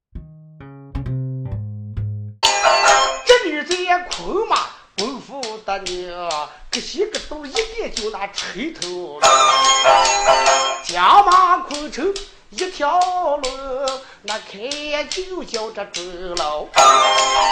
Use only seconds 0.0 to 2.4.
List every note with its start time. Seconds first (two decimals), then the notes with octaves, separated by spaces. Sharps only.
0.15 D#3
0.60 C#3
0.95 C#3
1.06 C3
1.45 G2
1.51 G#2
1.97 G#2